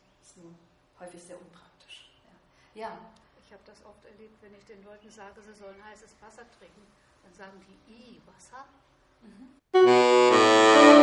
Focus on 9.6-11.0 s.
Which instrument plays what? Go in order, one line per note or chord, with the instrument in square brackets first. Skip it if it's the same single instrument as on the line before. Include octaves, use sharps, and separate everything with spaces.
[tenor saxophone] F#4
[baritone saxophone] B2
A2
[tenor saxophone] D4